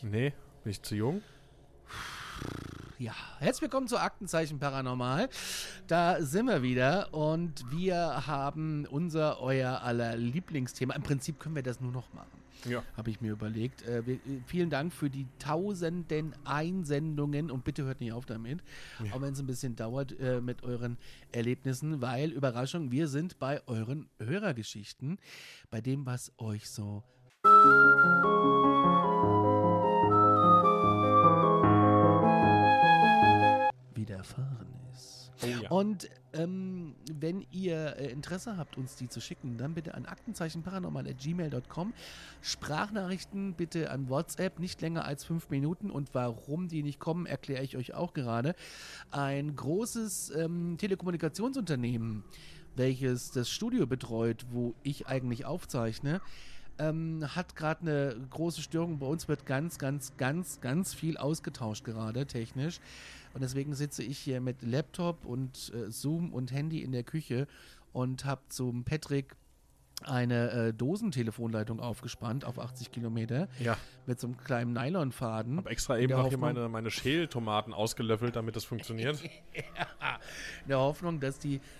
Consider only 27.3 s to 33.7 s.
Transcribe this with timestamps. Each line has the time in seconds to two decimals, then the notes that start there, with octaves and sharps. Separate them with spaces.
27.44 G#3 E6
27.64 C#3
27.71 F6
27.84 C#4
27.97 F6
28.04 F3
28.23 G#3 C#6
28.43 C#3
28.64 C#4
28.84 F3
29.04 G#3 B5
29.23 G#2
29.43 C4
29.63 F3
29.83 G#3 A#5
30.03 G#2
30.10 E6
30.23 C4
30.37 D#6
30.43 F3
30.63 G#3 D6
30.83 G#2
31.03 C4
31.23 E3
31.43 G#3 C#6
31.63 G#2
31.82 C4
32.02 E3
32.22 A3 G#5
32.42 G#2
32.62 C4
32.82 E3
33.02 A3
33.22 G#2
33.42 C4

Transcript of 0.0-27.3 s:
Nee, bin ich zu jung? Ja, herzlich willkommen zu Aktenzeichen Paranormal. Da sind wir wieder und wir haben unser, euer aller Lieblingsthema. Im Prinzip können wir das nur noch machen. Ja. Habe ich mir überlegt. Äh, wir, äh, vielen Dank für die tausenden Einsendungen und bitte hört nicht auf damit, auch wenn es ein bisschen dauert äh, mit euren Erlebnissen, weil, Überraschung, wir sind bei euren Hörergeschichten, bei dem, was euch so